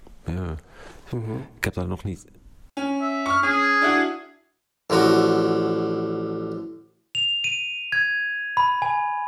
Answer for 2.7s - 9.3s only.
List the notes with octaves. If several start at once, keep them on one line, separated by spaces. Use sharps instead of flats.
C#4
E5
C#6 F6
C#4 G#4
D4 E4 F#4
A1 D3 F3 F#4
F7
D#7
G#6
B5
G#5